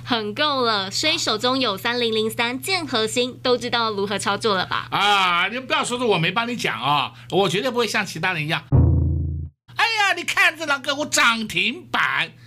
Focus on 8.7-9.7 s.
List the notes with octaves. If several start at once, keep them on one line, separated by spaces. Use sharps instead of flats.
E2 A#2 C#3